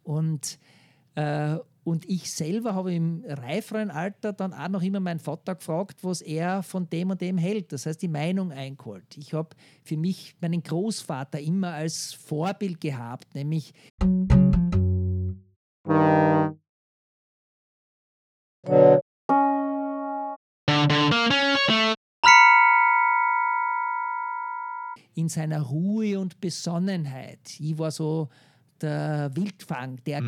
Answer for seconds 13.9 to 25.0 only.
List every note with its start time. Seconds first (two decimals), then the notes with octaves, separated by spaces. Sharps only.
14.01 F#3
14.30 C#3 F#3
14.53 F3
14.72 F#2
15.87 G2 D#3
18.66 B2 D3 F#3 C#5
19.29 C#4 D#5
20.68 D3
20.90 D3
21.12 A#3
21.31 C#4
21.55 C#5
21.70 A3
22.24 A#5 B5 F6 B6 C#7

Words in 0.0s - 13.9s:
Und, äh, Und ich selber habe im reiferen Alter dann auch noch immer meinen Vater gefragt, was er von dem und dem hält. Das heißt, die Meinung eingeholt. Ich habe für mich meinen Großvater immer als Vorbild gehabt, nämlich